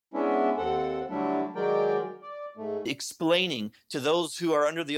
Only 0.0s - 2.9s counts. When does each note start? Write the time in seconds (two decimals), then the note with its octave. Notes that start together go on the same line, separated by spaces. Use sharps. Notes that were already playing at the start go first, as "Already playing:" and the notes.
0.14 G#3 B3 C#4 D4 E4
0.58 D#2 C4 A4 F#5
1.09 D3 F#3 G3 A3 D4 E4
1.55 D#3 F#3 G#3 A#4 D5 G5
2.22 D5
2.57 G#2 A3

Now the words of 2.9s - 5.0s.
explaining to those who are under the